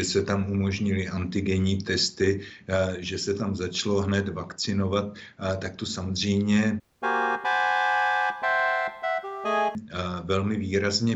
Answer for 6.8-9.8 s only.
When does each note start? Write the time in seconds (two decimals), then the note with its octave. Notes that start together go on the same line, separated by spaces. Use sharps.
7.03 A#3 F#4 G4 C5 F5 G#5
7.45 C5 F#5 G#5 A5 B5 D6
8.43 C5 E5 F#5 G5 A5 C6
9.03 E5 F#5
9.24 G4
9.45 A3 G#4 D#5 G#5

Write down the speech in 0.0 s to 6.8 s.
se tam umožnili antigenní testy, eh, že se tam začalo hned vakcinovat, eh, tak to samozřejmě